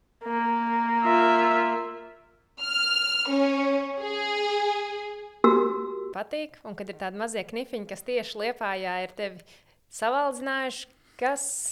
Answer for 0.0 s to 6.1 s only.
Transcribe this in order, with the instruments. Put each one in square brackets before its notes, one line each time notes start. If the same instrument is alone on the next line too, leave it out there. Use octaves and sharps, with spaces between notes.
[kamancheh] A#3
[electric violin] F4 E5
[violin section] F6
C#4
G#4
[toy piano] F#4 G4 A#4 E6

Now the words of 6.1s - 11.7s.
patīk, un kad ir tādi mazie knifiņi, kas tieši liepājā ir tevi savaldzinājuši. Kas,